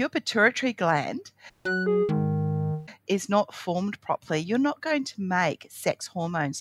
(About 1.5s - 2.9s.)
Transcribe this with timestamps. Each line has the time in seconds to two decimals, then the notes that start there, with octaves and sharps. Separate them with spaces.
1.65 F#3 F#6
1.86 G#4
2.09 G#2 D#3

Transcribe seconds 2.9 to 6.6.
is not formed properly, you're not going to make sex hormones